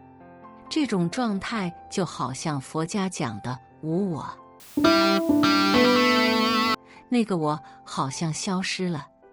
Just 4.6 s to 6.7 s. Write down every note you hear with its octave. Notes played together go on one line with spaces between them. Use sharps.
D4
G3 E4
D4
G3
A3 B3
G3
A3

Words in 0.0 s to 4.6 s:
这种状态就好像佛家讲的无我。